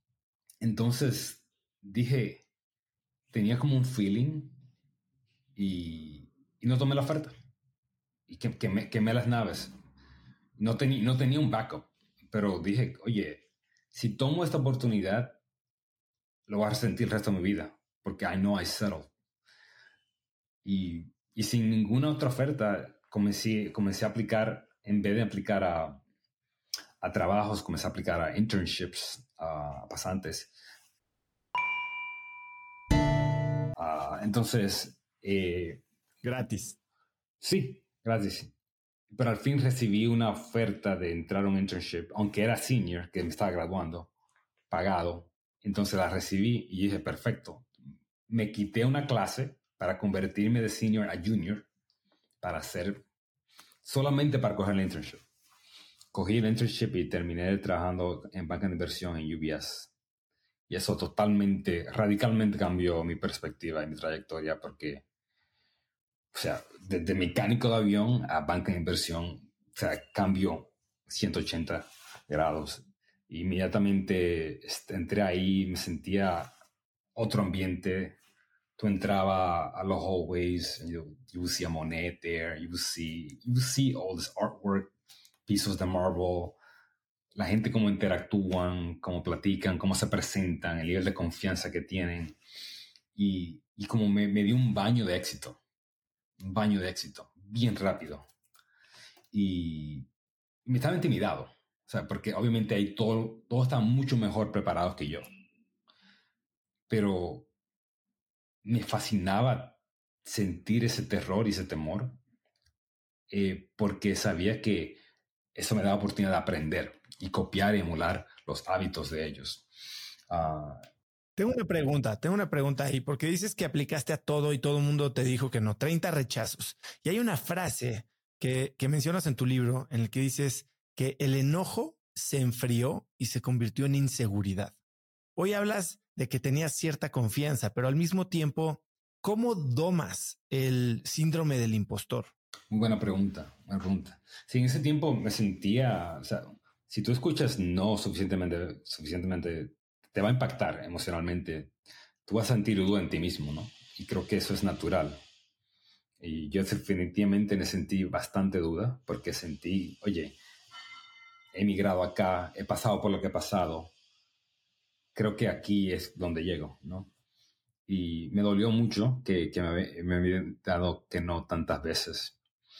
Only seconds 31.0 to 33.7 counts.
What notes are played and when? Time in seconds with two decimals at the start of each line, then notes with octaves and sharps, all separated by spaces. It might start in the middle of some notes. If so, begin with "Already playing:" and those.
31.55 B5 D7
32.91 A#2 D3 D4 E5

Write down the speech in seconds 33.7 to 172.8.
entonces... Eh, gratis. Sí, gratis. Pero al fin recibí una oferta de entrar a un internship, aunque era senior, que me estaba graduando, pagado. Entonces la recibí y dije, perfecto. Me quité una clase para convertirme de senior a junior, para hacer solamente para coger el internship. Cogí el internship y terminé trabajando en banca de inversión en UBS. Y eso totalmente, radicalmente cambió mi perspectiva y mi trayectoria porque, o sea, desde mecánico de avión a banca de inversión sea, cambió 180 grados. Inmediatamente entré ahí, me sentía otro ambiente. Tú entraba a los hallways, you, you see a Monet there, you see, you see all this artwork, pisos de marble, la gente cómo interactúan, cómo platican, cómo se presentan, el nivel de confianza que tienen. Y, y como me, me dio un baño de éxito, un baño de éxito, bien rápido. Y me estaba intimidado, o sea, porque obviamente ahí todo, todos estaban mucho mejor preparados que yo. Pero me fascinaba sentir ese terror y ese temor, eh, porque sabía que eso me daba oportunidad de aprender y copiar y emular los hábitos de ellos. Uh, tengo una pregunta, tengo una pregunta ahí, porque dices que aplicaste a todo y todo el mundo te dijo que no, 30 rechazos. Y hay una frase que, que mencionas en tu libro en el que dices que el enojo se enfrió y se convirtió en inseguridad. Hoy hablas de que tenías cierta confianza, pero al mismo tiempo, ¿cómo domas el síndrome del impostor? Buena pregunta, buena pregunta. Sí, en ese tiempo me sentía, o sea, si tú escuchas no suficientemente, suficientemente, te va a impactar emocionalmente. Tú vas a sentir duda en ti mismo, ¿no? Y creo que eso es natural. Y yo definitivamente me sentí bastante duda porque sentí, oye, he emigrado acá, he pasado por lo que he pasado. Creo que aquí es donde llego, ¿no? Y me dolió mucho que, que me, me había dado que no tantas veces.